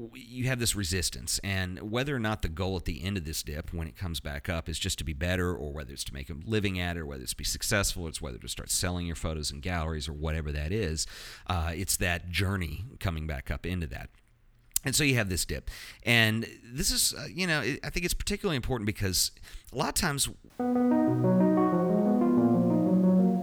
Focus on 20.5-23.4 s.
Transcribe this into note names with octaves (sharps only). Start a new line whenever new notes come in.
B3
B3
D#4
B2
F#3
D#4
F#4
F3
G#3
B3
F4
A#2
F3
D#4
F#3
F#3
A#3